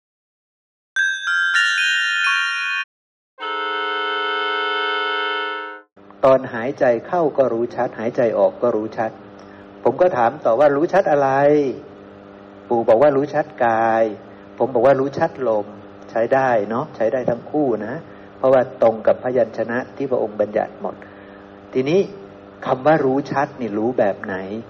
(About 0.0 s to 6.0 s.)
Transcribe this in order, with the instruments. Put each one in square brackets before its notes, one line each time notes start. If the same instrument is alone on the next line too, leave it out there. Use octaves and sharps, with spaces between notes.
[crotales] G6 G#6
F6
F6 F#6 A6 A#6 F7
D#7 G7
C#6 D#7
[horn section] D#4 G#4 A4 C5 F#5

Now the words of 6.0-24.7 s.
ตอนหายใจเข้าก็รู้ชัด หายใจออกก็รู้ชัดผมก็ถามต่อว่ารู้ชัดอะไรปู่บอกว่ารู้ชัดกายผมบอกว่ารู้ชัดลมใช้ได้เนาะใช้ได้ทั้งคู่นะเพราะว่าตรงกับพยัญชนะที่พระองค์บัญญัติหมดทีนี้คำว่ารู้ชัดนี่รู้แบบไหน